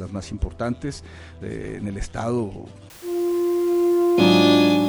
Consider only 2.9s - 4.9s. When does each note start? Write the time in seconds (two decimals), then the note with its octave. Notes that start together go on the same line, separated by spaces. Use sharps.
3.04 F4
4.18 G#2 F#3 D4 D#4 G#5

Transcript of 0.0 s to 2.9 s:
las más importantes. Eh, en el Estado,